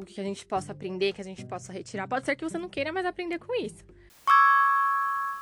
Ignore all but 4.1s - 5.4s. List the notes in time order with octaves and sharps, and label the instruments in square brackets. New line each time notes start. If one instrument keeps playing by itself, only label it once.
[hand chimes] C#6 D6 E6 G#6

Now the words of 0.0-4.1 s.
que a gente possa aprender, que a gente possa retirar. Pode ser que você não queira mais aprender com isso